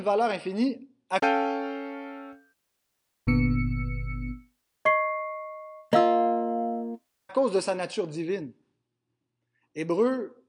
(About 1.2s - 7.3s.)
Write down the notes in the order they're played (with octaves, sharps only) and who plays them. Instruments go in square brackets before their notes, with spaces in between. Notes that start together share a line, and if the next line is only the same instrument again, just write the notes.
[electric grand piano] C#4 A4 F5 G5 G6 D#7
[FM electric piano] G1 A#2 D3 B3 E6 C#7
[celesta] D#5 C#6 C7
[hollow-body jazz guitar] A#3 F4 [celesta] D#5 F5 E6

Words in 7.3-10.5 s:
cause de sa nature divine. Hébreu